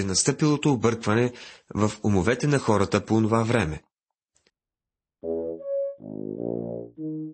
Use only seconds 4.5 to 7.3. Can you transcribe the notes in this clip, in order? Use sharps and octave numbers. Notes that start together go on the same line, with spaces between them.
E2
C#5
G#1
A#1
D#3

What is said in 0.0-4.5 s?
настъпилото объркване в умовете на хората по това време.